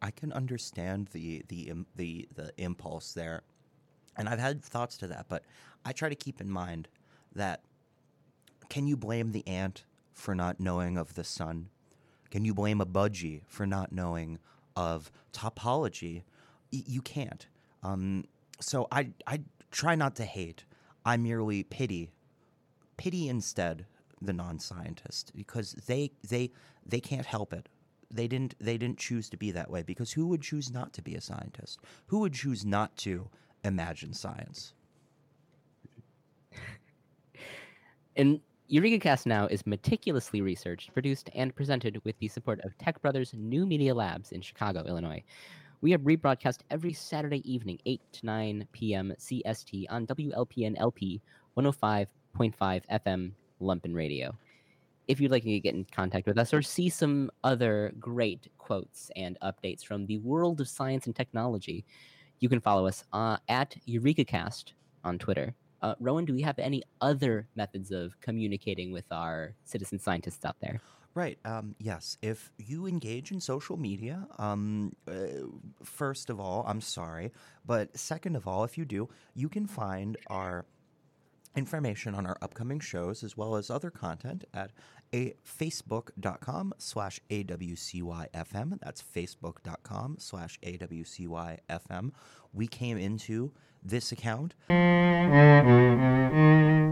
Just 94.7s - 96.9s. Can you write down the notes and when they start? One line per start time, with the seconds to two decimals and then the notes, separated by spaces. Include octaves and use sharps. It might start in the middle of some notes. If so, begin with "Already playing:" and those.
Already playing: F3
95.31 D3
95.66 B2
96.00 C3
96.34 D#3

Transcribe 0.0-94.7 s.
I can understand the the the the impulse there, and I've had thoughts to that. But I try to keep in mind that can you blame the ant for not knowing of the sun? Can you blame a budgie for not knowing of topology? Y- you can't. Um, so I I try not to hate. I merely pity pity instead the non-scientist because they they they can't help it they didn't they didn't choose to be that way because who would choose not to be a scientist who would choose not to imagine science And Eureka Cast Now is meticulously researched, produced, and presented with the support of Tech Brothers New Media Labs in Chicago, Illinois. We are rebroadcast every Saturday evening, 8 to 9 p.m. CST on WLPN LP 105.5 FM Lumpen Radio. If you'd like to get in contact with us or see some other great quotes and updates from the world of science and technology, you can follow us uh, at EurekaCast on Twitter. Uh, Rowan, do we have any other methods of communicating with our citizen scientists out there? right um, yes if you engage in social media um, uh, first of all i'm sorry but second of all if you do you can find our information on our upcoming shows as well as other content at a facebook.com slash awcyfm that's facebook.com slash awcyfm we came into this account